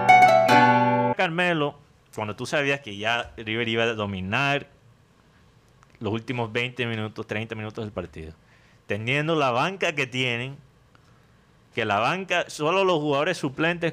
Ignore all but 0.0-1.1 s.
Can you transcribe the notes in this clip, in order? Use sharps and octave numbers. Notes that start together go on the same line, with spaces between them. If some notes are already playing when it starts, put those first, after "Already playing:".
Already playing: B2 G3 B3
F#5
F#5
E5
B2 G3 B3 D4 B4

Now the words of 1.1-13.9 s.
Carmelo cuando tú sabías que ya River iba a dominar los últimos 20 minutos, 30 minutos del partido, teniendo la banca que tienen, que la banca, solo los jugadores suplentes